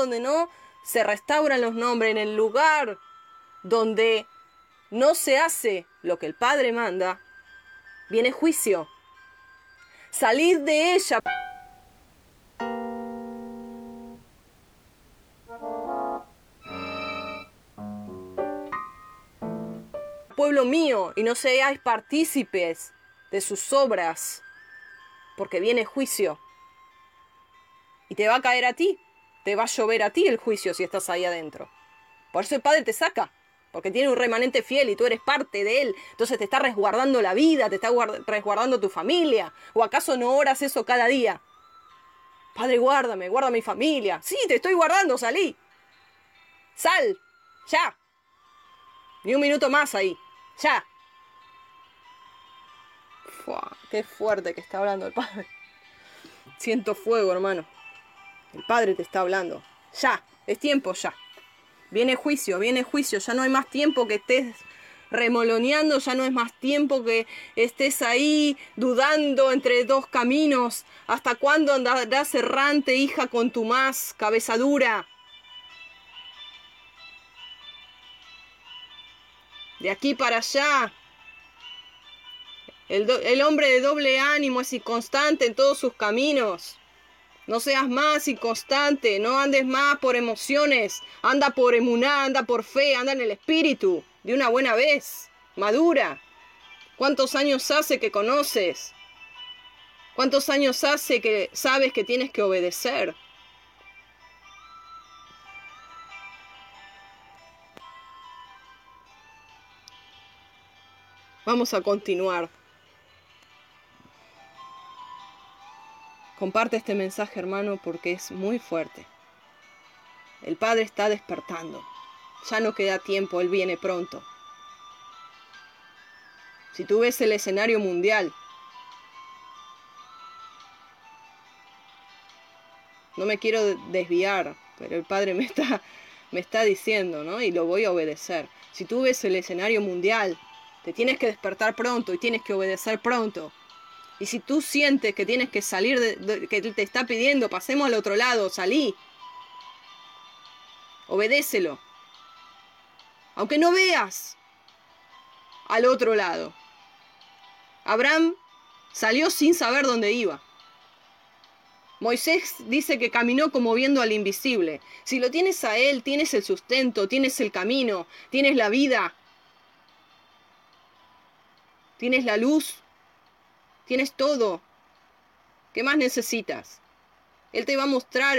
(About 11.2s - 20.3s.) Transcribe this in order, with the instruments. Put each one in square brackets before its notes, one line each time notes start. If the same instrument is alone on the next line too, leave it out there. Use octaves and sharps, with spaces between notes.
[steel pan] F#5 G5
[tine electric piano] A#3 G4 B4 F5 A#5
[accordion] A#3 A#4
A3 A#3 D4
A3 B3 C#4 F4
[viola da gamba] F#2 [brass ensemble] G#3 D4 D#5 [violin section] E6 D7
[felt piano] G#2
F#2
D4 G4 C#5 D5
C6 D6 D#6 A#6 C7
A#1 E3 A3
D5